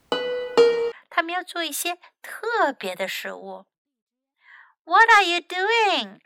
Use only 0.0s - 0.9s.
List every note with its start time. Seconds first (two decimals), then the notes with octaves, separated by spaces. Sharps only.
0.12 B4
0.57 A#4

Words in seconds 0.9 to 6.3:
他们要做一些特别的食物。What are you doing?